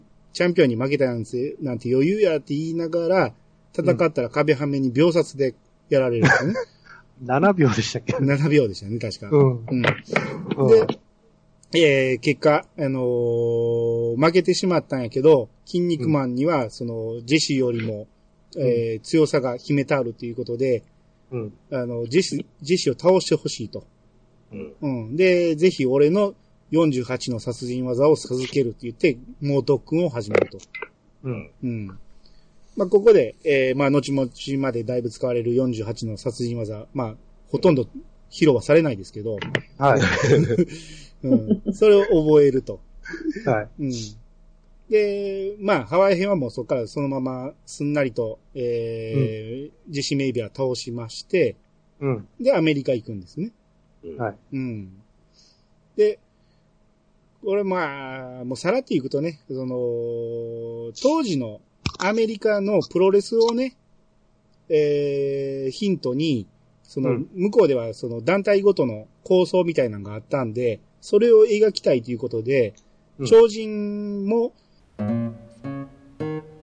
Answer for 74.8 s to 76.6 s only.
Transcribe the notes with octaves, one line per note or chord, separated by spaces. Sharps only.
G#2
A#2
C#3
D#3